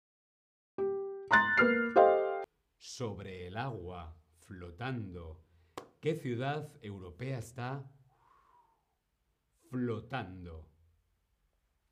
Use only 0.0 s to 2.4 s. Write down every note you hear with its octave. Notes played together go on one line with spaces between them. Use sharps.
G4
A#5 C6 F#6 A6
A#3 B4 F6 C7
G4 A4 C5 D#5 F5 G5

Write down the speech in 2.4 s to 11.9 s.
sobre el agua, flotando. ¿Qué ciudad europea está flotando?